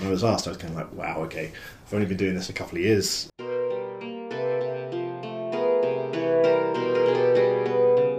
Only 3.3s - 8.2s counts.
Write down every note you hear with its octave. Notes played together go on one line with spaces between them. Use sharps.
B2 A#4 C5
G3
A#3
C3 A4 B4
C3
F3
A3
B3 G#4 A#4
C3
E3 B4 C#5
G3 A#4 C5
B2 A#4 C5
G#4 A#4
B2 G#4
G4 A4
G3 F#4 G#4
B3
C#3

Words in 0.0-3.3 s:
When I was asked, I was kind of like, wow, okay, I've only been doing this a couple of years.